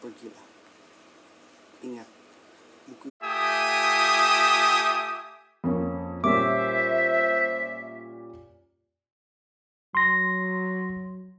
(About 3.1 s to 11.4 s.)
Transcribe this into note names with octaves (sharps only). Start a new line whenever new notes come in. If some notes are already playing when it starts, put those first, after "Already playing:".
A3 F4 G4 E5 G#5 D#6
F2 A#3 C#4
A#2 G3 C#4 C5 E5 D6
F#3 C6 A#6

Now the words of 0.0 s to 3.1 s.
pergilah. Ingat, buku